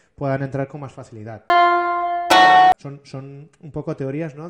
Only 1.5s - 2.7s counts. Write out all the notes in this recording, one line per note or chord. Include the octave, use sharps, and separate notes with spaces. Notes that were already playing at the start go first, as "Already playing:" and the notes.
Already playing: F4
D#3 F#3 A3 F#4